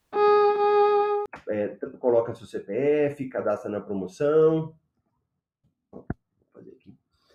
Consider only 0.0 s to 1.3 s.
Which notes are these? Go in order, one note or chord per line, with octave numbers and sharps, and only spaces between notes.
G#4
G#4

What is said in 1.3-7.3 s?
é, coloca seu CPF, cadastra na promoção. Vou fazer aqui.